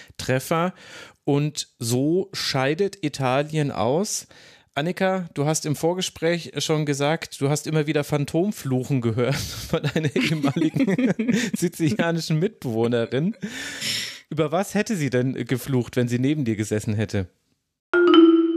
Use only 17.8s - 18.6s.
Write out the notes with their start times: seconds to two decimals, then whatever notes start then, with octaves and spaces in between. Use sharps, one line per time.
17.94 F4
18.07 D#4
18.14 E4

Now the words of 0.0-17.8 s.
Treffer. Und so scheidet Italien aus. Annika, du hast im Vorgespräch schon gesagt, du hast immer wieder Phantomfluchen gehört von einer ehemaligen sizilianischen Mitbewohnerin. Über was hätte sie denn geflucht, wenn sie neben dir gesessen hätte?